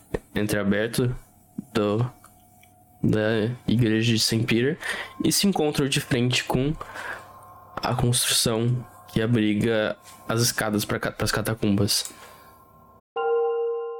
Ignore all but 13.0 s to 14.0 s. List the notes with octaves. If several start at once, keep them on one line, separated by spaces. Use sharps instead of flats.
A#4 G5 C6 F6 F7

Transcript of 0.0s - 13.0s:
entreaberto do, da igreja de St. Peter. E se encontram de frente com a construção que abriga as escadas para as catacumbas.